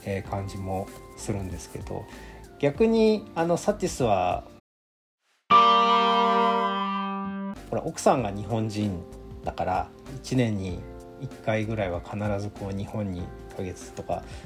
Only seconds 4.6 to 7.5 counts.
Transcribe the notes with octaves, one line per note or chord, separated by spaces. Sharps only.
G3 A#3 D5 B5 D6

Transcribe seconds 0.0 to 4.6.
感じもするんですけど逆にあのサティスは